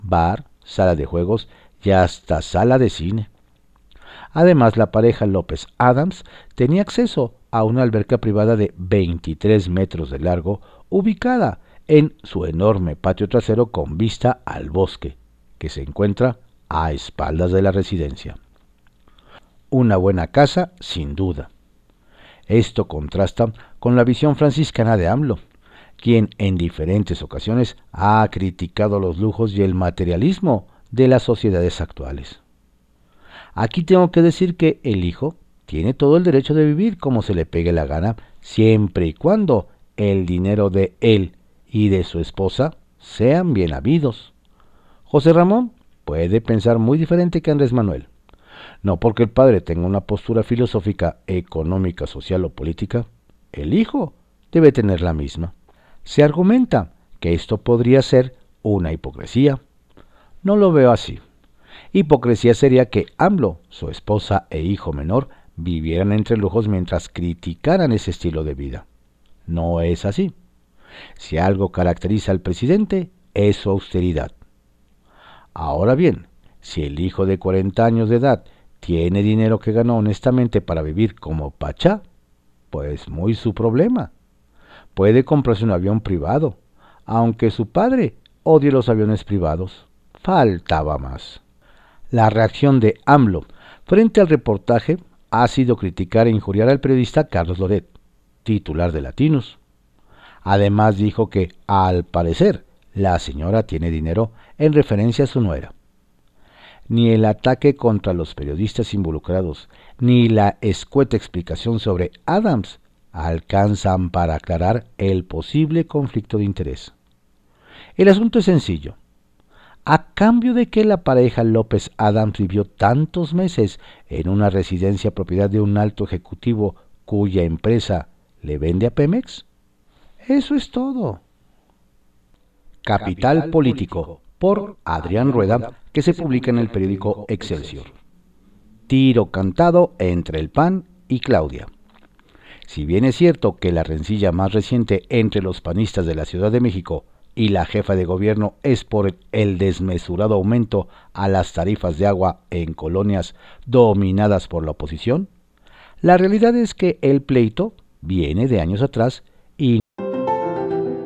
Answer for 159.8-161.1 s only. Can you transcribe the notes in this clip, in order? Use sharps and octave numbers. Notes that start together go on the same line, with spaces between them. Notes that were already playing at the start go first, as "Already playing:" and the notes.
G3 C5
C3 C5
C4 A4
E3 F4
E3 G4
E3 G4
B3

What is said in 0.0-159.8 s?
bar, sala de juegos y hasta sala de cine. Además, la pareja López Adams tenía acceso a una alberca privada de 23 metros de largo, ubicada en su enorme patio trasero con vista al bosque, que se encuentra a espaldas de la residencia una buena casa, sin duda. Esto contrasta con la visión franciscana de AMLO, quien en diferentes ocasiones ha criticado los lujos y el materialismo de las sociedades actuales. Aquí tengo que decir que el hijo tiene todo el derecho de vivir como se le pegue la gana, siempre y cuando el dinero de él y de su esposa sean bien habidos. José Ramón puede pensar muy diferente que Andrés Manuel. No porque el padre tenga una postura filosófica, económica, social o política, el hijo debe tener la misma. Se argumenta que esto podría ser una hipocresía. No lo veo así. Hipocresía sería que AMLO, su esposa e hijo menor vivieran entre lujos mientras criticaran ese estilo de vida. No es así. Si algo caracteriza al presidente, es su austeridad. Ahora bien, si el hijo de 40 años de edad tiene dinero que ganó honestamente para vivir como Pachá, pues muy su problema. Puede comprarse un avión privado, aunque su padre odie los aviones privados. Faltaba más. La reacción de AMLO frente al reportaje ha sido criticar e injuriar al periodista Carlos Loret, titular de Latinos. Además dijo que, al parecer, la señora tiene dinero en referencia a su nuera ni el ataque contra los periodistas involucrados, ni la escueta explicación sobre Adams alcanzan para aclarar el posible conflicto de interés. El asunto es sencillo. A cambio de que la pareja López Adams vivió tantos meses en una residencia propiedad de un alto ejecutivo cuya empresa le vende a Pemex, eso es todo. Capital, político por Adrián Rueda, que se publica en el periódico Excelsior. Tiro cantado entre el PAN y Claudia. Si bien es cierto que la rencilla más reciente entre los panistas de la Ciudad de México y la jefa de gobierno es por el desmesurado aumento a las tarifas de agua en colonias dominadas por la oposición, la realidad es que el pleito viene de años atrás y